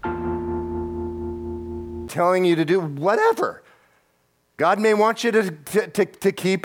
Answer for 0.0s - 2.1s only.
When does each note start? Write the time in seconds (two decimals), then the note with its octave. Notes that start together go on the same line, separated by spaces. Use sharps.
0.03 G#1 E2 A#3 F4 A5 F6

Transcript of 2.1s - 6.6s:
telling you to do whatever. God may want you to, to, to, to keep